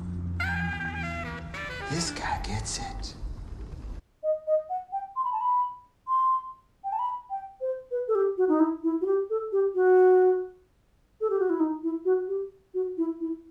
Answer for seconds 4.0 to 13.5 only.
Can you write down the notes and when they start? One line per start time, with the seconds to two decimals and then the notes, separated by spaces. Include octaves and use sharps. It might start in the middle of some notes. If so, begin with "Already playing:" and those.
4.23 D#5
4.47 D#5
4.70 F#5
4.92 G5
5.16 C6
5.24 B5
5.32 A5
5.41 B5
6.08 C6
6.84 G5
6.92 A5
6.99 B5
7.30 G5
7.61 C5
7.91 B4
8.08 A4
8.15 G4
8.37 F#4
8.49 D#4
8.60 E4
8.83 E4
9.01 F#4
9.06 G4
9.30 A4
9.52 G4
9.75 F#4
11.21 A4
11.30 G4
11.40 F#4
11.50 E4
11.60 D#4
11.83 E4
12.05 F#4
12.28 G4
12.74 F#4
12.98 E4
13.20 E4